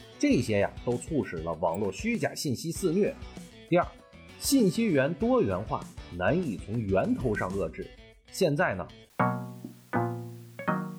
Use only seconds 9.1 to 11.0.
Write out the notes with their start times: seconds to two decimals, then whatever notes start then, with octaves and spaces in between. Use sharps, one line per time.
9.19 B2 F#3 A#3 C#5
9.93 A#2 F3 B3
10.59 C#5
10.68 D#3 F#3 A#3 D#5